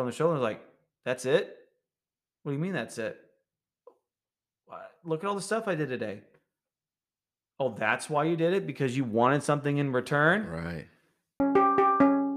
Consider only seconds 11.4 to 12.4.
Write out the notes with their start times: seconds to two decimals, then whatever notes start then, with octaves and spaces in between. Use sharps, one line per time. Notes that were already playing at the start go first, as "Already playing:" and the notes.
Already playing: C#4
11.55 G4
11.78 G4
12.00 C#4